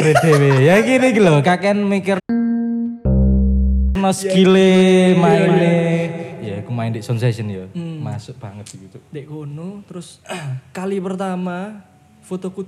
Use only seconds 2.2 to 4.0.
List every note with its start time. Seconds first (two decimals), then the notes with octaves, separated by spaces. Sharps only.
2.29 A#3
3.05 C2